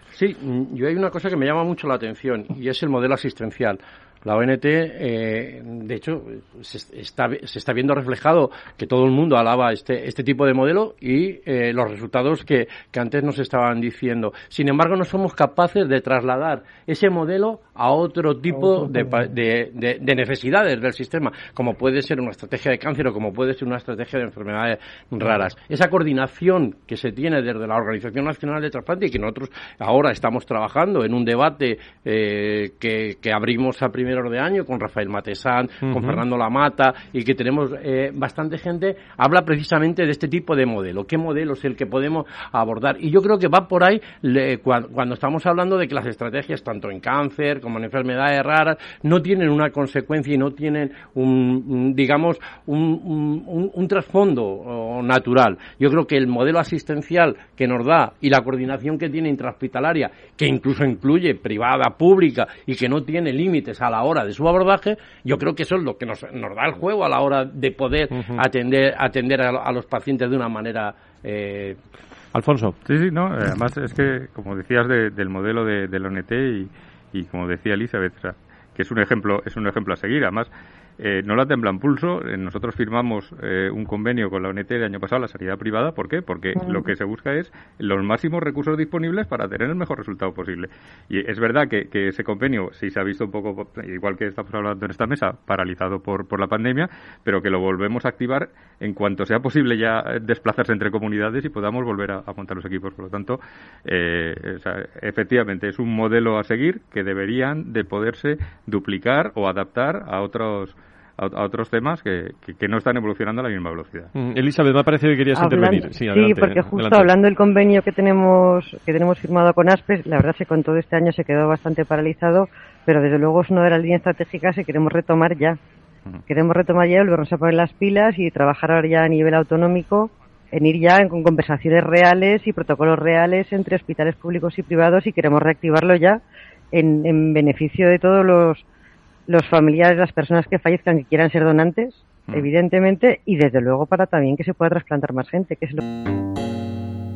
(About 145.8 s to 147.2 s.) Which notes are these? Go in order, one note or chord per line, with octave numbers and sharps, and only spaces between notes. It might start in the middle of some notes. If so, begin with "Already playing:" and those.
Already playing: E2 A#2
G2
G2 A#2 C#3